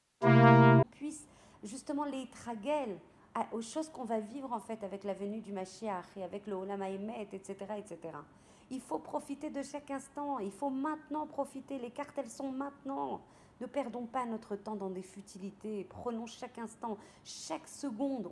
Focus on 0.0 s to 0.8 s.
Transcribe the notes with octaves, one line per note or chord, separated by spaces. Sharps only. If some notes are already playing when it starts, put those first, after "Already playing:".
C3 A3 A#3 E4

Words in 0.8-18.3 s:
puisse justement les tragel aux choses qu'on va vivre en fait avec la venue du Mashiach et avec le Olam Haïmet, etc., etc. Il faut profiter de chaque instant, il faut maintenant profiter, les cartes elles sont maintenant. Ne perdons pas notre temps dans des futilités. Prenons chaque instant, chaque seconde,